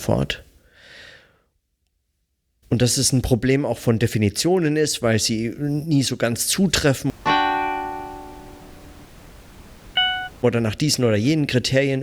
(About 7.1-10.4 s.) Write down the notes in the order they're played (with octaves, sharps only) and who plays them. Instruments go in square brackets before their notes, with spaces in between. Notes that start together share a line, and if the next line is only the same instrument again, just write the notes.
[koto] D4 F#4 D5 G5
[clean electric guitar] F#5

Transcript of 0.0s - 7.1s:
fort. Und dass es ein Problem auch von Definitionen ist, weil sie nie so ganz zutreffen